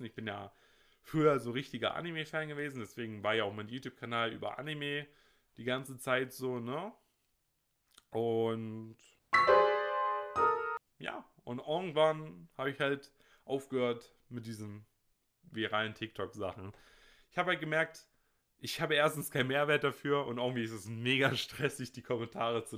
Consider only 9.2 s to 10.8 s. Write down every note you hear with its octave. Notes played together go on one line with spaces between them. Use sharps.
C#6 E6 B6
G#4 B4 C5 D5
A4 A#4 D#6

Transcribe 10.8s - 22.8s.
ja, und irgendwann habe ich halt aufgehört mit diesen viralen TikTok-Sachen ich habe halt gemerkt, ich habe erstens keinen Mehrwert dafür und irgendwie ist es mega stressig, die Kommentare zu